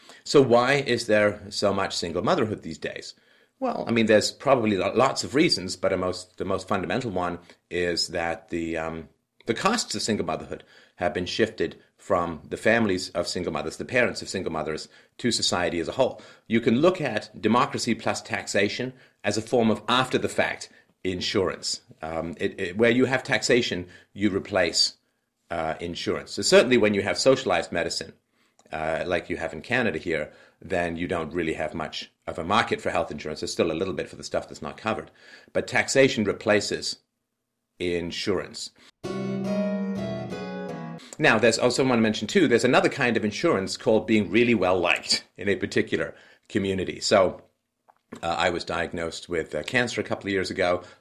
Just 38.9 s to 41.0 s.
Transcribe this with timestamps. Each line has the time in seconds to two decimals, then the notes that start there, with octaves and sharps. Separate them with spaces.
39.04 E2 C3 G3 F4 F#4 F#5
39.44 G3 G#3 F#4 A#4 D#5
39.95 E2 B2 D3 F3 F4 E5
40.30 F#3 C#4 G#4 B4
40.69 E3 A#3 C#4 E4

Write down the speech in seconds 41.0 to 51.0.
Now, there's also to mention too. There's another kind of insurance called being really well liked in a particular community. So, uh, I was diagnosed with uh, cancer a couple of years ago,